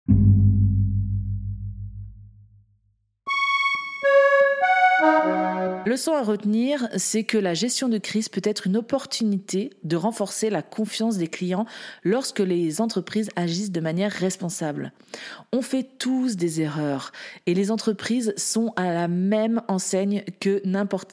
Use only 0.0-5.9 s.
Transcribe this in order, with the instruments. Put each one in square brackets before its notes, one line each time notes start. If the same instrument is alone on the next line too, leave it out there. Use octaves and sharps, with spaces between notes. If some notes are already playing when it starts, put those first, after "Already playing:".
[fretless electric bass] G#1 G2 G#3 C4
[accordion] C#6
C#5
F#5
D#4
F#3